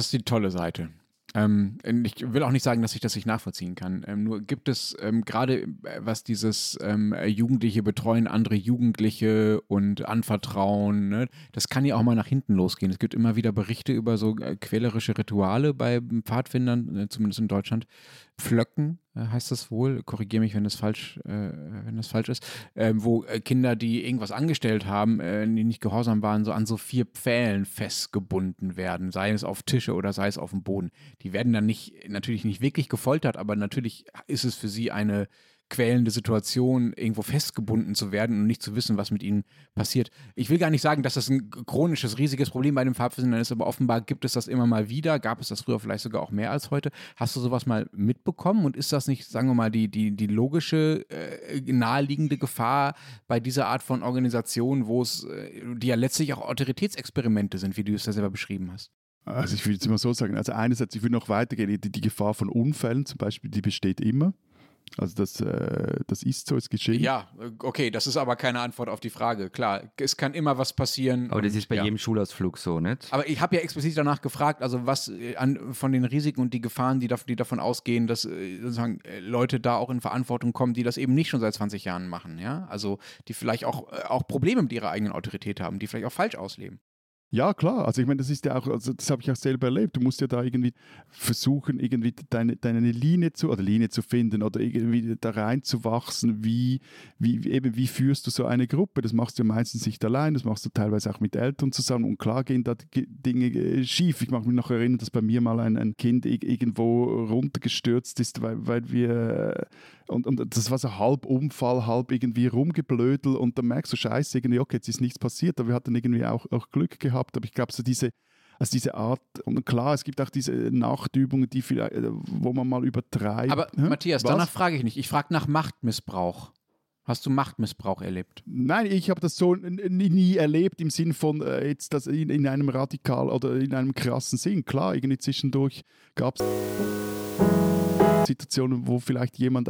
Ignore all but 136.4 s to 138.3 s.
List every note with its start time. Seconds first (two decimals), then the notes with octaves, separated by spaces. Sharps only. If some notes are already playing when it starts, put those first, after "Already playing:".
Already playing: G#2 G#3 F#4 B4
136.78 G#2 G#3
137.39 F#2 E3 G#3
138.00 E3 G#3 E4 G#4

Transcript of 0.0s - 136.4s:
ist die tolle Seite. Ähm, ich will auch nicht sagen, dass ich das nicht nachvollziehen kann. Ähm, nur gibt es ähm, gerade, äh, was dieses ähm, Jugendliche betreuen, andere Jugendliche und anvertrauen, ne? das kann ja auch mal nach hinten losgehen. Es gibt immer wieder Berichte über so äh, quälerische Rituale bei Pfadfindern, äh, zumindest in Deutschland, Flöcken äh, heißt das wohl, korrigiere mich, wenn das falsch, äh, wenn das falsch ist, äh, wo äh, Kinder, die irgendwas angestellt haben, äh, die nicht gehorsam waren, so an so vier Pfählen festgebunden werden, sei es auf Tische oder sei es auf dem Boden. Die werden dann nicht, natürlich nicht wirklich gefoltert, aber natürlich ist es für sie eine quälende Situation, irgendwo festgebunden zu werden und nicht zu wissen, was mit ihnen passiert. Ich will gar nicht sagen, dass das ein chronisches, riesiges Problem bei den Pfadfindern ist, aber offenbar gibt es das immer mal wieder. Gab es das früher vielleicht sogar auch mehr als heute. Hast du sowas mal mitbekommen und ist das nicht, sagen wir mal, die, die, die logische, äh, naheliegende Gefahr bei dieser Art von Organisation, wo es, äh, die ja letztlich auch Autoritätsexperimente sind, wie du es ja selber beschrieben hast? Also ich würde jetzt mal so sagen, also einerseits, ich würde noch weitergehen, die, die Gefahr von Unfällen zum Beispiel, die besteht immer. Also das, äh, das ist so, ist geschehen. Ja, okay, das ist aber keine Antwort auf die Frage. Klar, es kann immer was passieren. Aber das ist bei ja. jedem Schulausflug so, nicht? Aber ich habe ja explizit danach gefragt, also was äh, an, von den Risiken und die Gefahren, die, da, die davon ausgehen, dass äh, sozusagen äh, Leute da auch in Verantwortung kommen, die das eben nicht schon seit 20 Jahren machen, ja? Also die vielleicht auch, auch Probleme mit ihrer eigenen Autorität haben, die vielleicht auch falsch ausleben. Ja, klar. Also ich meine, das ist ja auch, also das habe ich auch selber erlebt. Du musst ja da irgendwie versuchen, irgendwie deine, deine Linie zu oder Linie zu finden oder irgendwie da reinzuwachsen. Wie, wie, eben, wie führst du so eine Gruppe? Das machst du meistens nicht allein, das machst du teilweise auch mit Eltern zusammen. Und klar gehen da Dinge äh, schief. Ich mag mich noch erinnern, dass bei mir mal ein, ein Kind irgendwo runtergestürzt ist, weil, weil wir und, und das war so halb Unfall, halb irgendwie rumgeblödel und dann merkst du, scheiße, irgendwie, okay, jetzt ist nichts passiert, aber wir hatten irgendwie auch, auch Glück gehabt, aber ich glaube, so diese, also diese Art, und klar, es gibt auch diese Nachtübungen, die vielleicht, wo man mal übertreibt. Aber hm? Matthias, Was? danach frage ich nicht. Ich frage nach Machtmissbrauch. Hast du Machtmissbrauch erlebt? Nein, ich habe das so nie erlebt im Sinn von äh, jetzt das in, in, einem radikal oder in einem krassen Sinn. Klar, irgendwie zwischendurch gab es